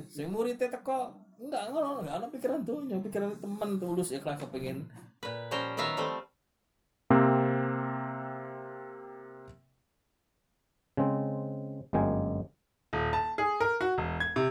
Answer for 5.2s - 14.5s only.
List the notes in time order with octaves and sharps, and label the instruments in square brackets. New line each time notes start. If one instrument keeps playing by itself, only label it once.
[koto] A#2 B4
F3 G3 C#4 C5 G5 A#5
D#3 F#3 B3 E5 F5 A#5
F3 G3 A3 C4
[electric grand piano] C3 A#3 C4
[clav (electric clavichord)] C#3 G#3 C4 C5
G1 F#2 G#3 A#3 G5 G#5
[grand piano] D#1
A5
G#4
A#4
F#4
E1
G#6
C3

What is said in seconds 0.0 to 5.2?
sing muridnya teko enggak ngono enggak ada pikiran tuh yang pikiran teman tulus ikhlas kepengen